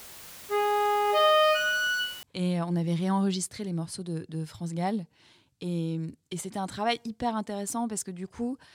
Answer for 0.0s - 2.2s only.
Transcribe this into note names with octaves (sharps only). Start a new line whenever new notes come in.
G#4
D#5
F#6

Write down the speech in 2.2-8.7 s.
Et on avait réenregistré les morceaux de, de France Gall. Et, et c'était un travail hyper intéressant parce que du coup,